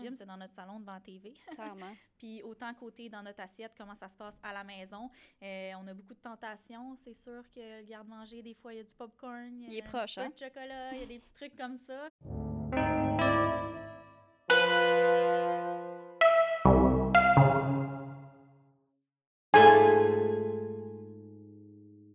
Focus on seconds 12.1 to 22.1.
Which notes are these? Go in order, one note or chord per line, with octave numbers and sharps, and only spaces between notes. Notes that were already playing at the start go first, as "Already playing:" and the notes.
G#1 D2
G#1 D2 C4 D#4
E4 D5
F3 B4
E5
C2
F5
C#3
G#2 A3 F4 G#5